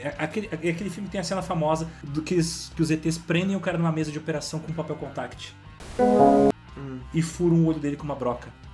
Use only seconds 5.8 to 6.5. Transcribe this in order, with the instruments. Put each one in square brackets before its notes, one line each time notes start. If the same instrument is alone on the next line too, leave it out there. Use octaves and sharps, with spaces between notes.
[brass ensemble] G#3 [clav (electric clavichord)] B3
[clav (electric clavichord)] C#3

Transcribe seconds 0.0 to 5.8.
É aquele, é aquele filme tem a cena famosa do que, os- que os ETs prendem o cara numa mesa de operação com papel contact